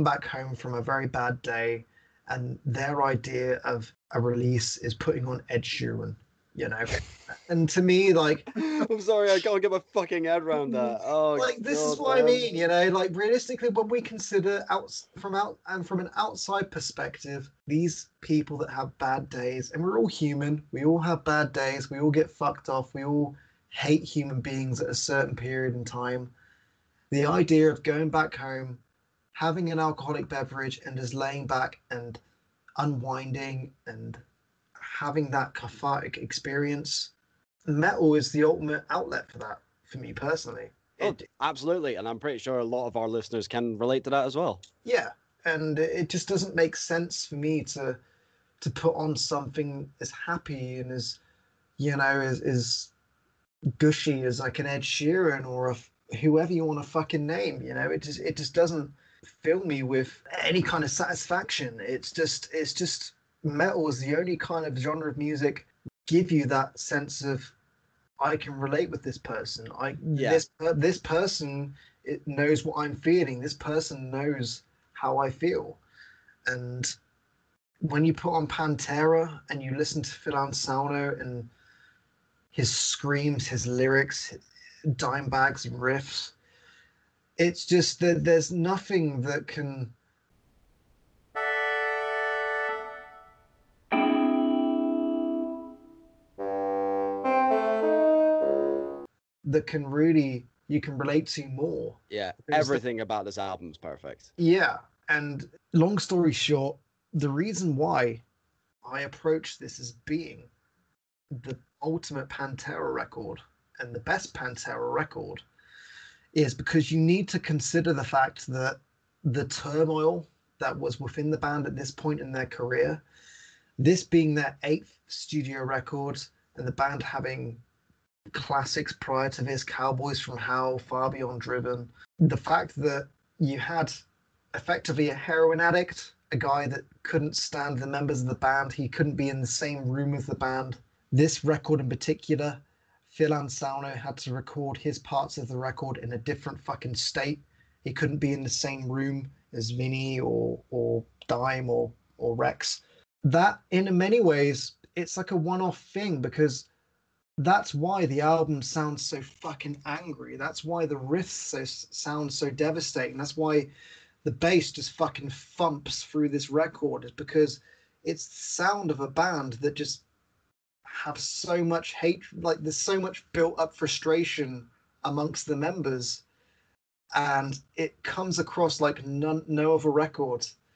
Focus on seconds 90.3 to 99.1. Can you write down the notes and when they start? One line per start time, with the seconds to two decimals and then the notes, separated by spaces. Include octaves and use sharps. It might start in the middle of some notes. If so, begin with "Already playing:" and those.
91.35 A4 D5 E5 F#5
93.92 C4 D4 E4 G#4 G5
96.39 G2
97.24 C4
97.50 A3
97.82 D#4
98.41 C#2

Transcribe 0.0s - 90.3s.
back home from a very bad day and their idea of a release is putting on Ed Sheeran you know and to me like I'm sorry, I can't get my fucking head around that. Oh, like this is God, what I mean, you know. Like realistically, when we consider out from out and from an outside perspective, these people that have bad days, and we're all human. We all have bad days. We all get fucked off. We all hate human beings at a certain period in time. The idea of going back home, having an alcoholic beverage, and just laying back and unwinding and having that cathartic experience metal is the ultimate outlet for that for me personally. Oh, It- absolutely, and I'm pretty sure a lot of our listeners can relate to that as well. yeah. And it just doesn't make sense for me to to put on something as happy and as you know as, as gushy as like an ed sheeran or a whoever you want to fucking name you know? It just it just doesn't fill me with any kind of satisfaction. It's just it's just metal is the only kind of genre of music give you that sense of i can relate with this person. I Yeah. this uh, this person it knows what i'm feeling. This person knows how i feel. And when you put on pantera and you listen to phil anselmo and his screams his lyrics dime bags riffs it's just that there's nothing that can